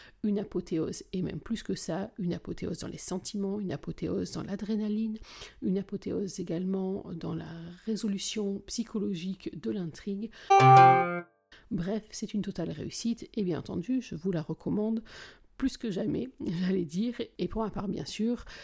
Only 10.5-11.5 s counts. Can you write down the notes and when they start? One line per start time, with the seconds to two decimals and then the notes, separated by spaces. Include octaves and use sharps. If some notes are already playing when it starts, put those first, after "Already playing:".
Already playing: G4
10.60 C3
10.77 F3